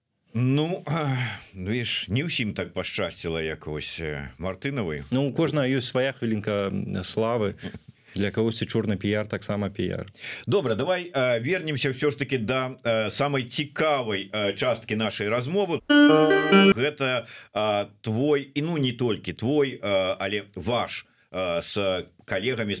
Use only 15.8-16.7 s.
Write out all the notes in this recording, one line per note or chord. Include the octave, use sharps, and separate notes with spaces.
D4
D#3
G4
G3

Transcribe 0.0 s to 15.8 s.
Ну віш не ўсім так пашчасціла як вось мартынавай Ну кожная ёсць свая хвілінка славы для кагосьці чорны піяр таксама піяр. Добра давай э, вернемся все ж таки да э, самой цікавай э, часткі нашай размовы.